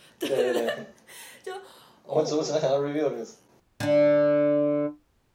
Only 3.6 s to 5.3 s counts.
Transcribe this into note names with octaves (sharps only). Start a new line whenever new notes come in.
D3 D4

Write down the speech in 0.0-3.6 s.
对对对，就 我只只能想到 review 这个词。